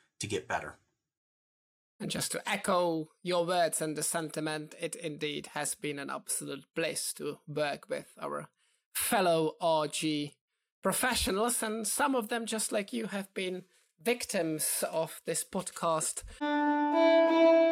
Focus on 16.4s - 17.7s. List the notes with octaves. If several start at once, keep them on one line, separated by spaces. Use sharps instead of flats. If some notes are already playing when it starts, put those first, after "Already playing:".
Already playing: D4
E4
E4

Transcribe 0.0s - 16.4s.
to get better. And just to echo your words and the sentiment, it indeed has been an absolute bliss to work with our fellow RG professionals. And some of them, just like you, have been victims of this podcast